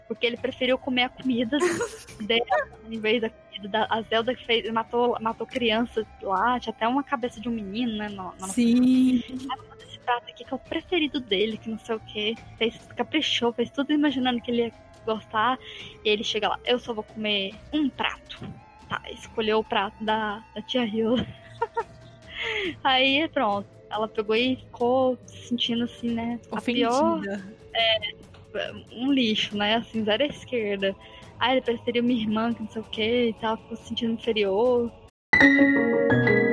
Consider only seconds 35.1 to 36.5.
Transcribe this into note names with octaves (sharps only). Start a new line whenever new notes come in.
B6
C#4 A#6
C#4
A#3
A#3
B2 G#6
G#3 B6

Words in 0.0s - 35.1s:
Porque ele preferiu comer a comida dela em vez da comida da a Zelda que fez, matou, matou criança lá. Tinha até uma cabeça de um menino, né? No, no Sim. Esse prato aqui que é o preferido dele, que não sei o quê. Fez, caprichou, fez tudo imaginando que ele ia gostar. E ele chega lá, eu só vou comer um prato tá, escolheu o prato da, da tia Rio. Aí pronto. Ela pegou e ficou se sentindo assim, né? Ofendida. A pior. É, um lixo, né? Assim, zero esquerda. Aí ele preferiu minha irmã, que não sei o que e tal, ficou se sentindo inferior,